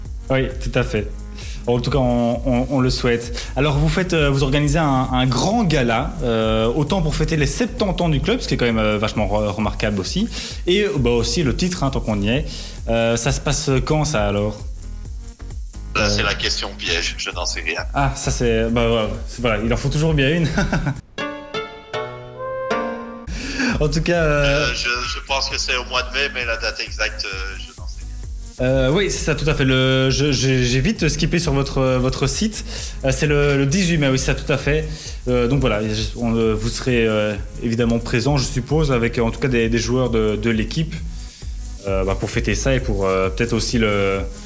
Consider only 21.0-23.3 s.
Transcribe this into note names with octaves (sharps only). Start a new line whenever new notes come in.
D4 C#5
A4 F5
B2 F#4 A4
C5
A#3 B3 D4